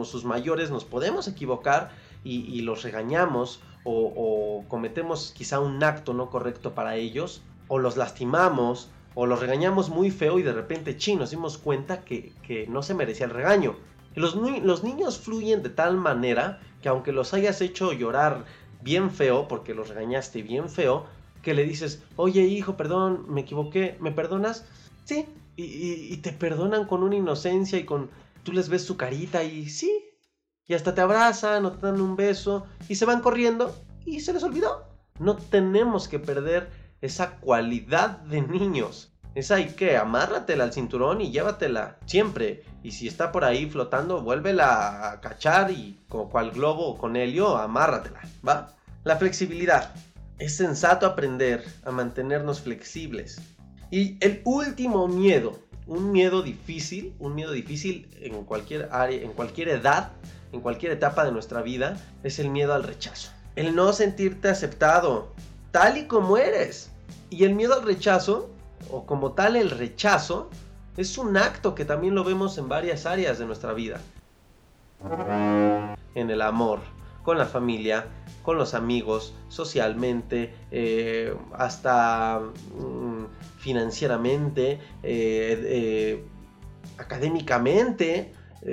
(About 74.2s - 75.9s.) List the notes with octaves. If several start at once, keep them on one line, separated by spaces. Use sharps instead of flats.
G2
E3
F#3
G#2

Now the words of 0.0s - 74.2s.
sus mayores nos podemos equivocar y, los regañamos o, cometemos quizá un acto no correcto para ellos o los lastimamos o los regañamos muy feo y de repente, chi, nos dimos cuenta que, no se merecía el regaño. Los, niños fluyen de tal manera que aunque los hayas hecho llorar bien feo, porque los regañaste bien feo, que le dices, oye hijo, perdón, me equivoqué, ¿me perdonas? Sí, y, te perdonan con una inocencia y con... Tú les ves su carita y sí, y hasta te abrazan o te dan un beso y se van corriendo y se les olvidó. No tenemos que perder esa cualidad de niños. Es ahí que amárratela al cinturón y llévatela siempre. Y si está por ahí flotando, vuélvela a cachar y como cual globo con helio, amárratela, ¿va? La flexibilidad. Es sensato aprender a mantenernos flexibles. Y el último miedo, un miedo difícil, un miedo difícil en cualquier área, en cualquier edad, en cualquier etapa de nuestra vida, es el miedo al rechazo. El no sentirte aceptado, tal y como eres. Y el miedo al rechazo, o como tal el rechazo, es un acto que también lo vemos en varias áreas de nuestra vida.